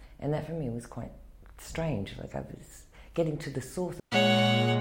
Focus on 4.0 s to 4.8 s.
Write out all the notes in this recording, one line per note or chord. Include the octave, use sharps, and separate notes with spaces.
A#2 G#3 C#5 F#5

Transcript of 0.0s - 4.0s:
And that for me was quite strange. Like I was getting to the source.